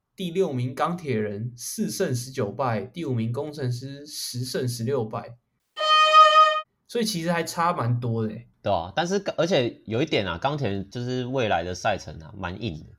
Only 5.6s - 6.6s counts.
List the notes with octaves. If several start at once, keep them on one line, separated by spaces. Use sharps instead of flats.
D#5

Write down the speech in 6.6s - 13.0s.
所以其实还差蛮多的，对啊，但是而且有一点啊，钢铁人就是未来的赛程啊，蛮硬的。